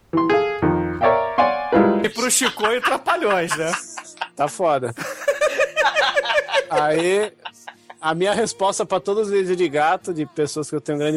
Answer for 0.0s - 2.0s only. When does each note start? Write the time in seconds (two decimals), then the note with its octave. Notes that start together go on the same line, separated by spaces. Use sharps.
0.13 E3 C6
0.30 G#4 A4 F5
0.62 F2 D#3
1.01 A#4 C#5 D5 E5 F5 G5
1.38 C#5 D5 F5 F#5 G#5 C6
1.72 G3 G#3 E4 F4 A#4 B4